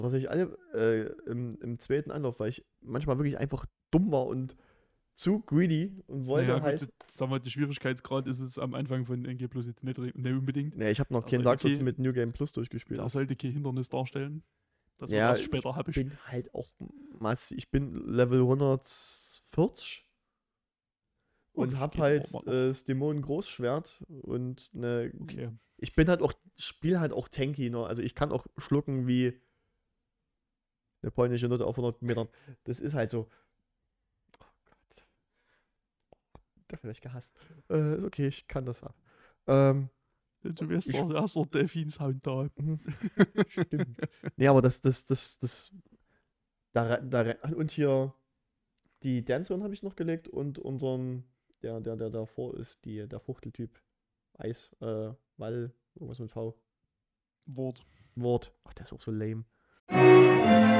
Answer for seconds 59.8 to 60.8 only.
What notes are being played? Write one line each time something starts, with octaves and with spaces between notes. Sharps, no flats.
C3 D#3 F#3 F#4
A2 A3 C4 F5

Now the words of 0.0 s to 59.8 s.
tatsächlich alle äh, im, im zweiten Anlauf, weil ich manchmal wirklich einfach dumm war und zu greedy und wollte Naja, halt. gut, sagen wir, der Schwierigkeitsgrad ist es am Anfang von NG Plus jetzt nicht, nicht unbedingt. Nee, ich habe noch Also, keinen Dark Souls mit New Game Plus durchgespielt. Das sollte kein Hindernis darstellen. Das Ja, erst später habe Ich ich. bin halt auch mass Ich bin Level 140 Oh, und hab halt äh, das Dämonen Großschwert und eine. Okay. Ich bin halt auch, spiel halt auch tanky, ne? Also ich kann auch schlucken wie eine polnische Note auf 100 Metern. Das ist halt so. Oh Gott. Da vielleicht gehasst. Äh, ist okay, ich kann das ab. Ähm, Du wirst doch erst der Delfin-Sound da. Stimmt. nee, aber das, das, das, das. Da, da, und hier die Dancerin habe ich noch gelegt und unseren, der, der, der davor ist, die, der Fuchteltyp. Eis, äh, Wall, irgendwas mit V. Wort. Wort. Ach, der ist auch so lame.